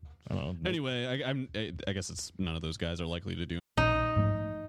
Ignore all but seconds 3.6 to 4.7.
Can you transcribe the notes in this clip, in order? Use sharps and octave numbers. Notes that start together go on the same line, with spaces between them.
A#1 D#4
G#2 F3 A3